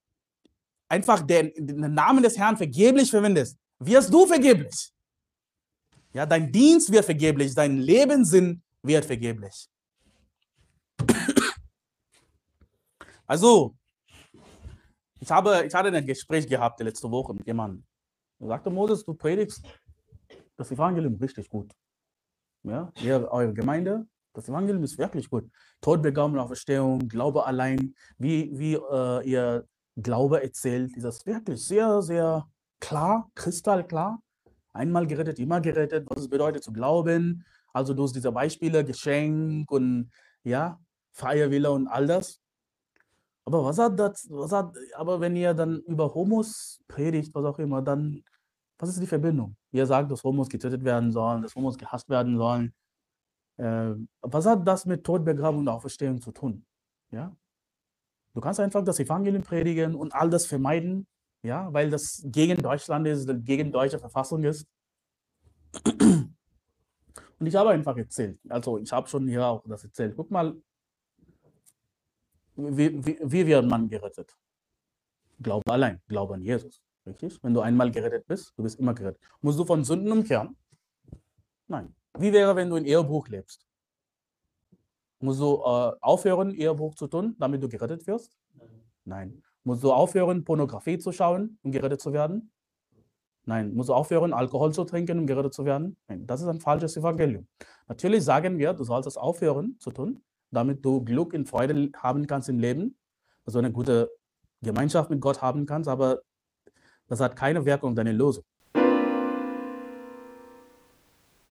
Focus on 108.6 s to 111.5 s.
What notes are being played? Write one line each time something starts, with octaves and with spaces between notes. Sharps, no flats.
A#3 C4 D4 F4 B4